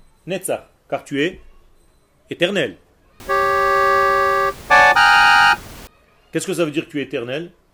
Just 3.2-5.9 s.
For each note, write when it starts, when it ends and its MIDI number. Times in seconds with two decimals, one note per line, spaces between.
3.29 4.49 67
3.29 4.49 73
4.71 4.91 73
4.71 4.91 74
4.71 4.91 78
4.71 4.91 80
4.71 4.91 81
4.71 4.91 86
4.96 5.52 79
4.96 5.52 80
4.96 5.52 82
4.96 5.52 87
4.96 5.52 89
4.96 5.52 90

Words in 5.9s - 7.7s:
Qu'est-ce que ça veut dire que tu es éternel?